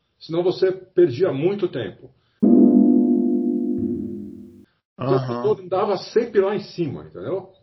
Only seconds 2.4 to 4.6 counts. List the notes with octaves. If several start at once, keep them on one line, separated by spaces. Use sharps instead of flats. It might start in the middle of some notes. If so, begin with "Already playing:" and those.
G#3 A#3 B3 D4 E4 F4